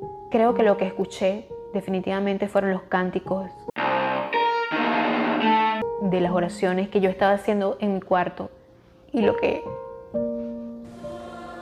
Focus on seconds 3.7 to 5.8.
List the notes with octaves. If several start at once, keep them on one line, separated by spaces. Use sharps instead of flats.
C2
A#4
E2 D#3
A3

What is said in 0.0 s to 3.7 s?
Creo que lo que escuché definitivamente fueron los cánticos